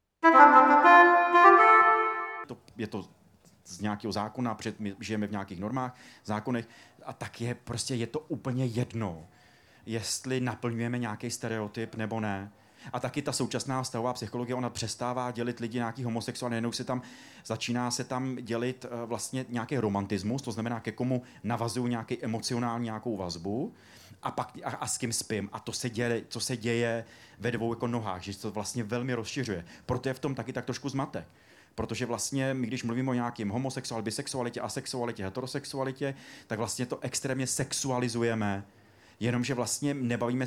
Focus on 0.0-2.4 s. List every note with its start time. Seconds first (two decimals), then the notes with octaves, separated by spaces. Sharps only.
0.24 E4
0.33 C4
0.38 D4
0.54 C4
0.69 D4
0.84 F4
1.34 F4
1.44 G4
1.58 A4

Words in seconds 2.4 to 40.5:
to, je to z nějakého zákona, před, my žijeme v nějakých normách, zákonech, a tak je prostě je to úplně jedno, jestli naplňujeme nějaký stereotyp nebo ne. A taky ta současná vztahová psychologie, ona přestává dělit lidi nějaký homosexuál, najednou se tam začíná se tam dělit uh, vlastně nějaký romantismus, to znamená, ke komu navazuju nějaký emocionální nějakou vazbu a pak a, a s kým spím. A to se děje, co se děje ve dvou jako nohách, že se to vlastně velmi rozšiřuje. Proto je v tom taky tak trošku zmatek. Protože vlastně my, když mluvíme o nějakém homosexuál, bisexualitě, asexualitě, heterosexualitě, tak vlastně to extrémně sexualizujeme Jenomže vlastně nebavíme